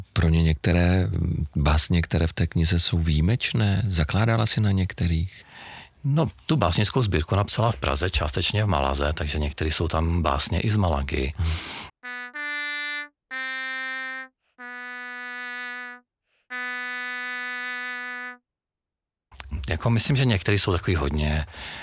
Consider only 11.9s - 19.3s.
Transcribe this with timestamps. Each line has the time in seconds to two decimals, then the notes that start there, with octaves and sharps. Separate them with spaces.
12.04 B3
12.35 D4
13.32 C4
14.61 B3
16.53 B3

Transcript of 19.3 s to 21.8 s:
Jako myslím, že některé jsou takový hodně,